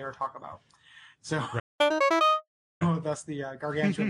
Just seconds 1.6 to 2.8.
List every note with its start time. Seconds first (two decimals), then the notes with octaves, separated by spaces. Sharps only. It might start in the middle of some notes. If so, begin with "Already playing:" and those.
1.80 D4
1.90 D#4
2.00 C#5
2.11 E4
2.21 D#5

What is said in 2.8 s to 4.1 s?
that's the uh, gargantuan